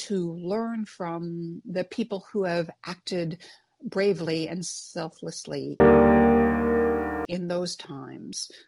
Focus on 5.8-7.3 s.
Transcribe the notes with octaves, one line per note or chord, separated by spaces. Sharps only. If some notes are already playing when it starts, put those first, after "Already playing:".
Already playing: D#2 D3 G3 A#3 D4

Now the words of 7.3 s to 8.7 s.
in those times